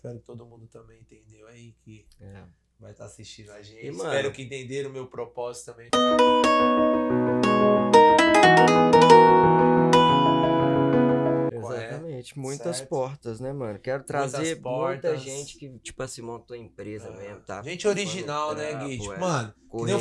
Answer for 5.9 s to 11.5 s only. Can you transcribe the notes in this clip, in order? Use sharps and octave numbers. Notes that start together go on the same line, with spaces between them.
B3 D#5
D#4
B4
D#4
D#4 C#5
B3
D#4
D#4
B2
B3
G#3 C#5
G#3
G#3
D#4 A#4
D#4
E4
D#4
G#4
E3 F#4
B3 A#4
G#4
B3
E3 A#4
B4
F#4 A#4
F#4
E3
B3
E3
B3 B4
C#3
E4
E4
C#3
C#3
B3
B3
E4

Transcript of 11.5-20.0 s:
Qual é. Exatamente. Muitas Certo. portas, né, mano? Quero trazer muita gente que, tipo assim, montou empresa Ah, mesmo, tá? Gente original, né, Gui? Tipo, é. mano, que Correria.